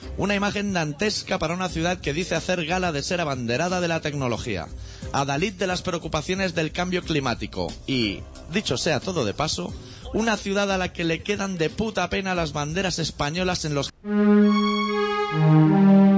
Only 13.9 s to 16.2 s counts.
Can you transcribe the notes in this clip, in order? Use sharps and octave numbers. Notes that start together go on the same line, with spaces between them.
G#3
C#6
G#4
D#3
G3